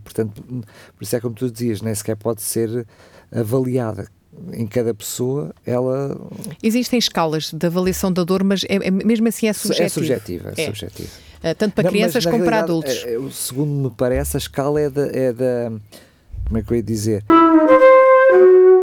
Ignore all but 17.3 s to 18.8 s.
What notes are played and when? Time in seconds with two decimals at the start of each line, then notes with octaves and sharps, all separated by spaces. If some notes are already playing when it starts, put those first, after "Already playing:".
Already playing: E4
17.54 D#4
17.67 C5
17.79 C5
18.31 F#4